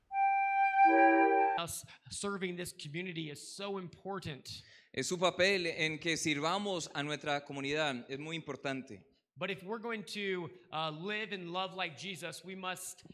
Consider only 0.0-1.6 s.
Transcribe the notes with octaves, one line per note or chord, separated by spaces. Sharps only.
G5
E4 G4 A#4 C#5
A5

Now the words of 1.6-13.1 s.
us serving this community is so important. Es su papel en que sirvamos a nuestra comunidad es muy importante. But if we're going to uh, live and love like Jesus, we must